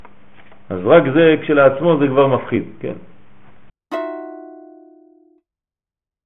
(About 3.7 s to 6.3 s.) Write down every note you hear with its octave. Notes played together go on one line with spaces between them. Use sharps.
D#4 F4 F#4 E5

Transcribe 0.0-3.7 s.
אז רק זה כשלעצמו זה כבר מפחיד, כן?